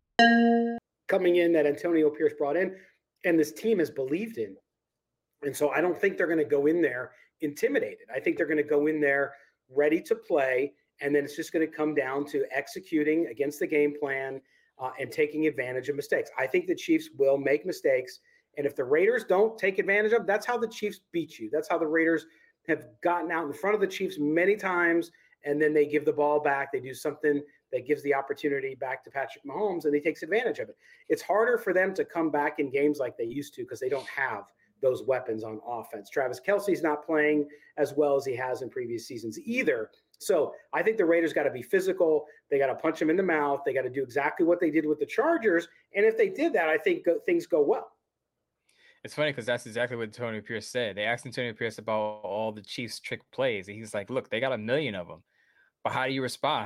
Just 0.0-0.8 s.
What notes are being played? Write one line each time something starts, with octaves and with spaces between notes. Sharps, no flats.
A#3